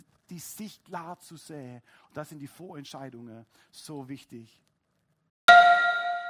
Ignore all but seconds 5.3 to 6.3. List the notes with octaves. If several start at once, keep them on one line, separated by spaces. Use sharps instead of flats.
F5 F6